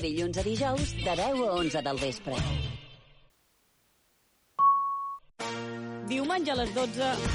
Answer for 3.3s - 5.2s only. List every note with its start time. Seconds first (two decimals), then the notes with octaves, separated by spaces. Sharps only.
4.59 C#6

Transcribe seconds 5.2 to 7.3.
Diumenge a les 12,